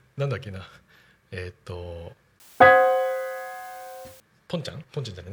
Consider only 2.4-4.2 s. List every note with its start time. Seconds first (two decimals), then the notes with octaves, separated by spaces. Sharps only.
2.60 C5 F#5 D#6 G#6 B6